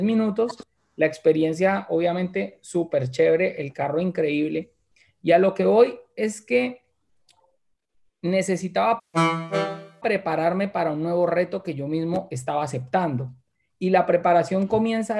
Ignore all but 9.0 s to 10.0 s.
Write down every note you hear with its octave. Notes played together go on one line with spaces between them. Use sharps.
E3
E3 G3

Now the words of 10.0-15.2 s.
prepararme para un nuevo reto que yo mismo estaba aceptando. Y la preparación comienza